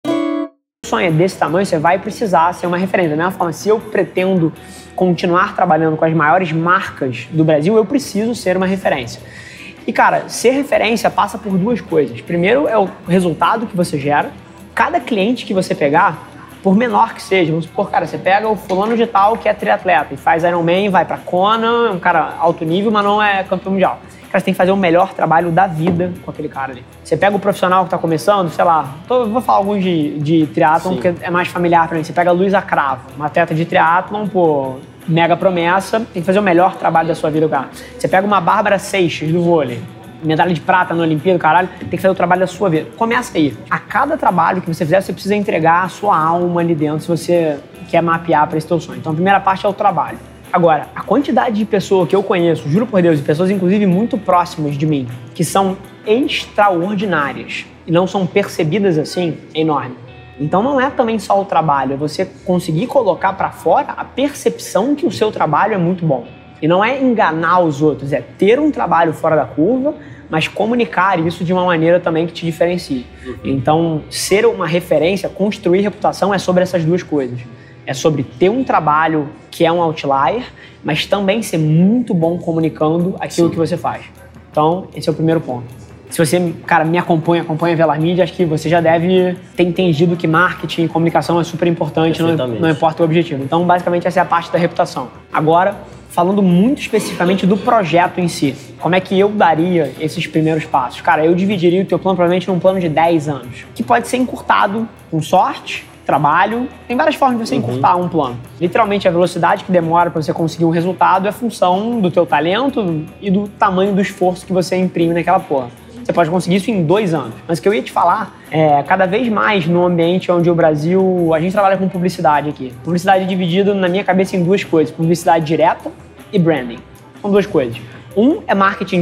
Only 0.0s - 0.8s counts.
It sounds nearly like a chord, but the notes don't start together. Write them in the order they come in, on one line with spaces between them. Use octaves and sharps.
D4 E4 C#5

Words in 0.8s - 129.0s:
sonho é desse tamanho, você vai precisar ser uma referência. Da mesma forma, se eu pretendo continuar trabalhando com as maiores marcas do Brasil, eu preciso ser uma referência. E cara, ser referência passa por duas coisas. Primeiro é o resultado que você gera. Cada cliente que você pegar, por menor que seja, vamos supor, cara, você pega o fulano de tal que é triatleta e faz Ironman, vai pra Kona, é um cara alto nível, mas não é campeão mundial. Cara, você tem que fazer o melhor trabalho da vida com aquele cara ali. Você pega o profissional que tá começando, sei lá, tô, vou falar alguns de, de triatlon, porque é mais familiar pra mim. Você pega a Luísa Cravo, uma atleta de triatlon, pô, mega promessa, tem que fazer o melhor trabalho da sua vida, cara. Você pega uma Bárbara Seixas do vôlei, medalha de prata na Olimpíada, caralho, tem que fazer o trabalho da sua vida. Começa aí. A cada trabalho que você fizer, você precisa entregar a sua alma ali dentro se você quer mapear para esse teu sonho. Então, a primeira parte é o trabalho. Agora, a quantidade de pessoas que eu conheço, juro por Deus, e pessoas inclusive muito próximas de mim, que são extraordinárias e não são percebidas assim, é enorme. Então não é também só o trabalho, é você conseguir colocar para fora a percepção que o seu trabalho é muito bom. E não é enganar os outros, é ter um trabalho fora da curva, mas comunicar isso de uma maneira também que te diferencie. Uhum. Então, ser uma referência, construir reputação é sobre essas duas coisas. É sobre ter um trabalho que é um outlier, mas também ser muito bom comunicando aquilo Sim. que você faz. Então, esse é o primeiro ponto. Se você, cara, me acompanha, acompanha Velar Mídia, acho que você já deve ter entendido que marketing e comunicação é super importante, não, não importa o objetivo. Então, basicamente, essa é a parte da reputação. Agora, falando muito especificamente do projeto em si. Como é que eu daria esses primeiros passos? Cara, eu dividiria o teu plano provavelmente num plano de 10 anos, que pode ser encurtado com sorte, trabalho. Tem várias formas de você uhum. encurtar um plano. Literalmente, a velocidade que demora para você conseguir um resultado é função do teu talento e do tamanho do esforço que você imprime naquela porra. Você pode conseguir isso em dois anos. Mas o que eu ia te falar é, cada vez mais no ambiente onde o Brasil. A gente trabalha com publicidade aqui. Publicidade é dividida, na minha cabeça, em duas coisas: publicidade direta e branding. São duas coisas. Um é marketing